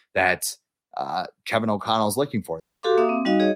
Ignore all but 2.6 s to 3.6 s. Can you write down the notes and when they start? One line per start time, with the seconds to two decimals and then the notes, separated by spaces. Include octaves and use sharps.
2.83 F#4 G4 A4 F5 C6 D6
2.97 A#3 E5 F5 D6 D#6
3.09 C4
3.25 G3 D#4 F#4 D#5 F5
3.40 G#4 C#5 D#5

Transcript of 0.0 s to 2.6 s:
that uh, Kevin is looking for.